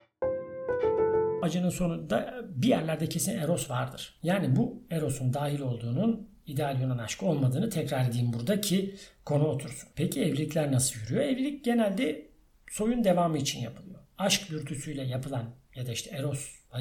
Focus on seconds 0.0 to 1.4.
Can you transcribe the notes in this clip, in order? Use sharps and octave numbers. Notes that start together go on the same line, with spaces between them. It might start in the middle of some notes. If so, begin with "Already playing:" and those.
C5
B4
A4
A4
A4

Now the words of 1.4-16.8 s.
acının sonunda bir yerlerde kesin Eros vardır. Yani bu Eros'un dahil olduğunun ideal Yunan aşkı olmadığını tekrar edeyim burada ki konu otursun. Peki evlilikler nasıl yürüyor? Evlilik genelde soyun devamı için yapılıyor. Aşk dürtüsüyle yapılan ya da işte Eros'la